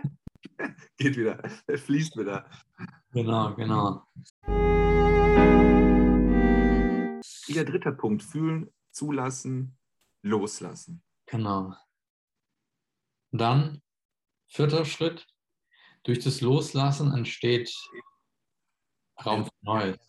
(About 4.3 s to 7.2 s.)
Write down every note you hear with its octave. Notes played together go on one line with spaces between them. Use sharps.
G1 E2 G#4
F#3 B3 D#4
A#3 G4